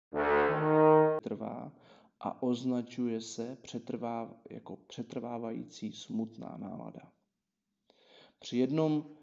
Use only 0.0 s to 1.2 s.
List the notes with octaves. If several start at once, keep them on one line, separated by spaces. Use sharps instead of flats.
D2
D#3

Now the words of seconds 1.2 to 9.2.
trvá a označuje se přetrvá, jako přetrvávající smutná nálada. Při, jednom,